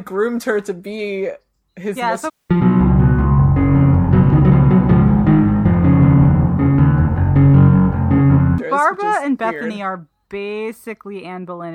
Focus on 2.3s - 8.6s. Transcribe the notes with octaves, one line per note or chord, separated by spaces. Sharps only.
F3
B2 F#3
C#2
B2
C#2
F#1
C#3
F2
F#1
B2 F#3
C#2 D#3
F#3
B2 F3
C#2 F#3
G#2 F3
G#1
G#2 D#3
G#1
F1 F3
C#3
D#2
F1
F1
C#3
D#2
F1
F#1
C#3
F#2
F#1
F1
C#3
F2